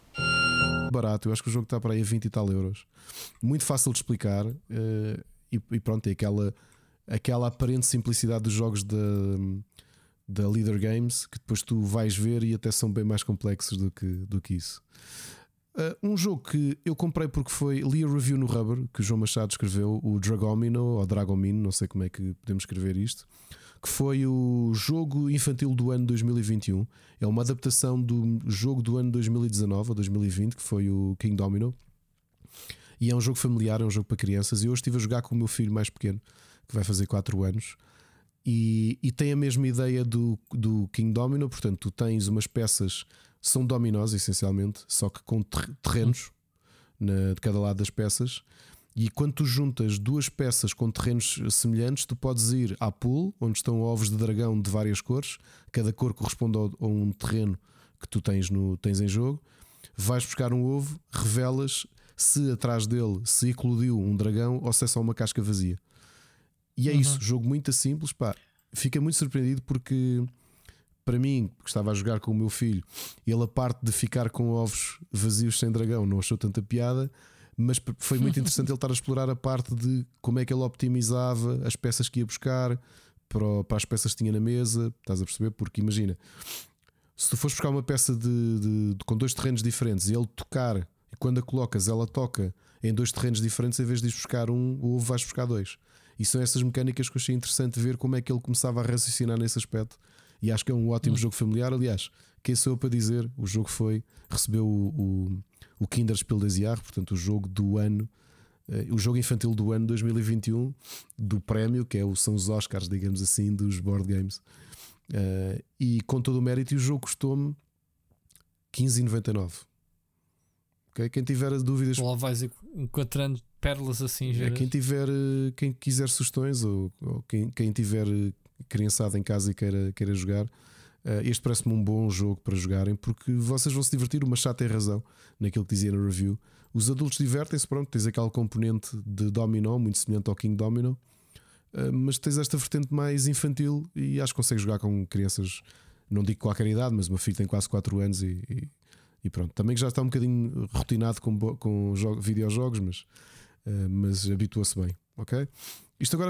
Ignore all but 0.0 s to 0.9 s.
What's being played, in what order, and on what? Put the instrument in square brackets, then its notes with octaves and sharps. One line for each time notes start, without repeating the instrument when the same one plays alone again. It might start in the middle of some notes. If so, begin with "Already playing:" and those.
[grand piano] E1 [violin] F6
[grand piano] E2
E1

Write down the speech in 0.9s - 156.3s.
barato. Eu acho que o jogo está para aí a 20 e tal euros. Muito fácil de explicar. Uh, e, e, pronto, é aquela, aquela aparente simplicidade dos jogos da, da Leader Games que depois tu vais ver e até são bem mais complexos do que, do que isso. Uh, um jogo que eu comprei porque foi li a review no Rubber que o João Machado escreveu, o Dragomino ou Dragomino, não sei como é que podemos escrever isto, que foi o jogo infantil do ano 2021. É uma adaptação do jogo do ano 2019 ou 2020, que foi o King Domino. E é um jogo familiar, é um jogo para crianças. E hoje estive a jogar com o meu filho mais pequeno, que vai fazer 4 anos. E, e, tem a mesma ideia do, do King Domino, portanto, tu tens umas peças são dominós essencialmente, só que com terrenos na, de cada lado das peças. E quando tu juntas duas peças com terrenos semelhantes, tu podes ir à pool, onde estão ovos de dragão de várias cores, cada cor corresponde a um terreno que tu tens, no, tens em jogo. Vais buscar um ovo, revelas se atrás dele se eclodiu um dragão ou se é só uma casca vazia. E é uhum. isso, jogo muito simples. Pá, fica muito surpreendido porque para mim, que estava a jogar com o meu filho, ele a parte de ficar com ovos vazios sem dragão não achou tanta piada, mas foi muito interessante ele estar a explorar a parte de como é que ele optimizava as peças que ia buscar para, para as peças que tinha na mesa. Estás a perceber? Porque imagina, se tu fores buscar uma peça de, de, de, com dois terrenos diferentes e ele tocar, e quando a colocas, ela toca em dois terrenos diferentes, em vez de ir buscar um, o ovo vais buscar dois. E são essas mecânicas que eu achei interessante ver como é que ele começava a raciocinar nesse aspecto e acho que é um ótimo hum. jogo familiar. Aliás, quem sou eu para dizer? O jogo foi, recebeu o, o, o Kinderspiel des Jahres, portanto, o jogo do ano, uh, o jogo infantil do ano 2021, do prémio, que é o, são os Oscars, digamos assim, dos board games. Uh, e com todo o mérito, o jogo custou-me 15,99. Okay? Quem tiver dúvidas. Lá vais encontrando pérolas assim, é, quem tiver, eh, quem quiser sugestões ou, ou quem, quem tiver criançada em casa e queira, queira jogar, este parece-me um bom jogo para jogarem porque vocês vão se divertir. O Machado tem razão naquilo que dizia no review. Os adultos divertem-se, pronto, tens aquele componente de dominó, muito semelhante ao King Domino, uh, mas tens esta vertente mais infantil e acho que consegues jogar com crianças, não digo qualquer idade, mas o meu filho tem quase 4 anos e, e, e pronto. Também já está um bocadinho rotinado com, com videojogos, mas, uh, mas habitua-se bem, ok? Isto agora